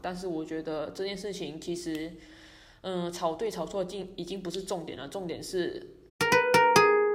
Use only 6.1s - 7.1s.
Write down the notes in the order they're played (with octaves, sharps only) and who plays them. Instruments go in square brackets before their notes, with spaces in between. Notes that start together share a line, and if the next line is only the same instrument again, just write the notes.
[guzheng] A#4
B4
A#4
G#4